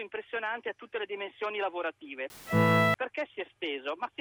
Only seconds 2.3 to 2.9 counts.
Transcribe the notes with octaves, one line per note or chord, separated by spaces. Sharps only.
A2 E3 E5